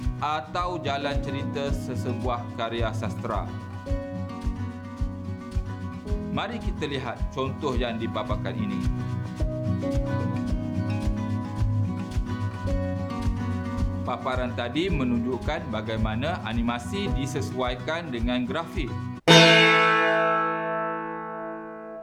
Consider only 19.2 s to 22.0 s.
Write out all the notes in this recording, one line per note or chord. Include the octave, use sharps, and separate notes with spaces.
E3 A3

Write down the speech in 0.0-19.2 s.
atau jalan cerita sesebuah karya sastra. Mari kita lihat contoh yang dipaparkan ini. Paparan tadi menunjukkan bagaimana animasi disesuaikan dengan grafik.